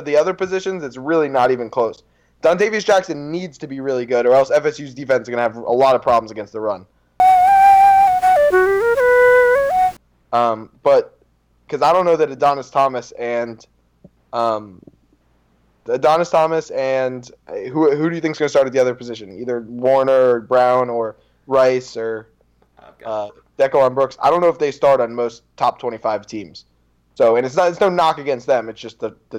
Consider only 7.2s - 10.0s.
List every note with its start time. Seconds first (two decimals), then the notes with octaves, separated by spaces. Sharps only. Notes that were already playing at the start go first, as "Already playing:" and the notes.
Already playing: F#5
7.48 G5
8.07 F#5
8.22 F#5
8.36 D5
8.52 F#4
8.66 G4
8.81 A#4
8.96 C#5
9.00 B4
9.55 C#5
9.70 F#5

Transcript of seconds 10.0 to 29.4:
Um, but because I don't know that Adonis Thomas and um, Adonis Thomas and uh, who who do you think is going to start at the other position? Either Warner or Brown or Rice or I've uh, DeCalon Brooks. I don't know if they start on most top twenty-five teams. So, and it's not it's no knock against them. It's just the the